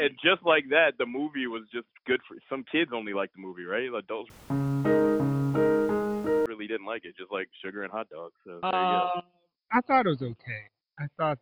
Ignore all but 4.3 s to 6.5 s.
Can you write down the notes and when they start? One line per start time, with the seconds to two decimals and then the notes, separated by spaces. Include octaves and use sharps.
4.50 C#3
4.84 G#3 D#4 A#4
5.20 C#3
5.54 G#3 D#4 A#4
5.89 G#3
6.24 D#4 A#4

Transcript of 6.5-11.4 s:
really didn't like it, just like sugar and hot dogs. So there you go. Uh, I thought it was okay. I thought